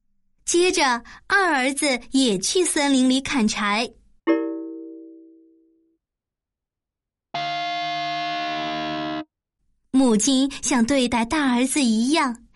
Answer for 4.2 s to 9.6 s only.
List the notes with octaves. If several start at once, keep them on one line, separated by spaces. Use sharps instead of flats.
E4 G4 A#4 D5
D#4 F5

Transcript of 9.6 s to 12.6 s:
母亲像对待大儿子一样，